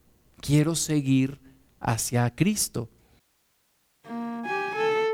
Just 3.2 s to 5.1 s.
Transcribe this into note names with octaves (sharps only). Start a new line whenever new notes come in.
A#3
G4 G#5
A4